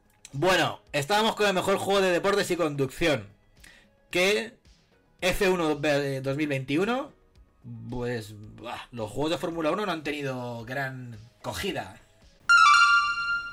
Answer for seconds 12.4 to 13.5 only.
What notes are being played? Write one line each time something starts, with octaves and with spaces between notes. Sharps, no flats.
F6
E6
D6
F6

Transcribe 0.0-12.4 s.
Bueno, estábamos con el mejor juego de deportes y conducción. Que F1 2021. Pues bah, los juegos de Fórmula 1 no han tenido gran acogida.